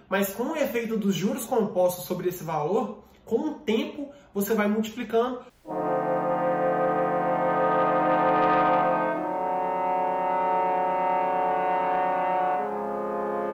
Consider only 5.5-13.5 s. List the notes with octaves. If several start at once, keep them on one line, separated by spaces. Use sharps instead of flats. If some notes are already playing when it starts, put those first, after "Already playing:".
D3 F3 A3 C4 D#4
F2 D3 F#3
F2 C#3 F3 G#3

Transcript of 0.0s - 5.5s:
mas com o efeito dos juros compostos sobre esse valor, com o tempo você vai multiplicando